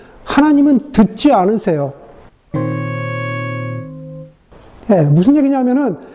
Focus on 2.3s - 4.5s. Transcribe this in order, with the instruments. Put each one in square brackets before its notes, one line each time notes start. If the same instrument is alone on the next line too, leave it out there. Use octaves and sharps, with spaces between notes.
[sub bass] A#2 [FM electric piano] D#3 C4 C5 [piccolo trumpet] C#5